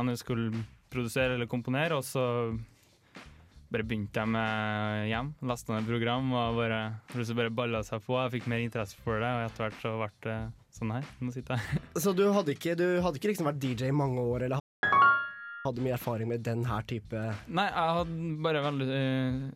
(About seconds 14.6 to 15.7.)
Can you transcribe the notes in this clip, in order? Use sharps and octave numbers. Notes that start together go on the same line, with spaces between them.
G#6
C#6
F6